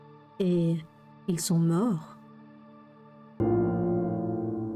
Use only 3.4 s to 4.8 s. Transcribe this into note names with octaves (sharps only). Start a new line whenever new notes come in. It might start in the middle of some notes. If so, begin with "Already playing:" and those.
Already playing: A#1 A2 F4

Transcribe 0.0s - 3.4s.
et ils sont morts.